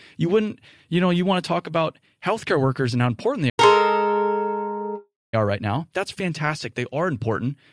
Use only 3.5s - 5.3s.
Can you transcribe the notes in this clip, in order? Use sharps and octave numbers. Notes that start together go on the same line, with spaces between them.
G#3 A4 A#4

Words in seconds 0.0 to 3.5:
You wouldn't, you know, you want to talk about healthcare workers and how important they